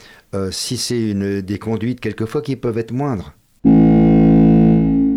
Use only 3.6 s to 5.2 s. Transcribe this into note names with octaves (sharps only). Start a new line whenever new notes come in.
A1